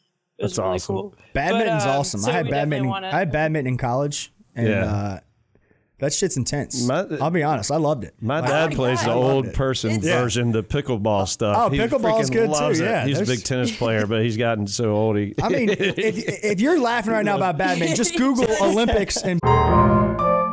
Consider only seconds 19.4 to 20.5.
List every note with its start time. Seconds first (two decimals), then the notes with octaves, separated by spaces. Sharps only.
19.43 D#1 G#4 A4 A#5 C6
19.67 A1 B2 G#3 F4
20.19 F3 A3 D5 D6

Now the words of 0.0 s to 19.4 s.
it was That's really awesome. cool. Badminton's But, um, awesome. so I had badminton. wanna- I had badminton in college, and Yeah. uh, that shit's intense. My- I'll be honest. I loved it. My Like, dad my plays God. the old it. person Yeah. version, the pickleball oh, stuff. Oh, He pickleball's freaking good, too. loves it. Yeah, he's a big tennis player, but he's gotten so old. He, I mean, if, if you're laughing right now about badminton, just Google Olympics and